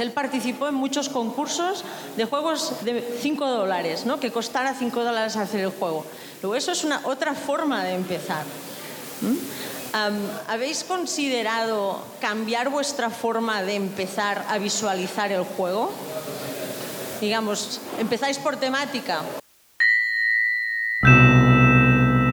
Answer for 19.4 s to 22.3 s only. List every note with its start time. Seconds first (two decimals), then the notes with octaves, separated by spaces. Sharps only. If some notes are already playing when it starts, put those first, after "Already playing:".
19.80 A#6 B6
21.03 C2 B2 E6 G6 E7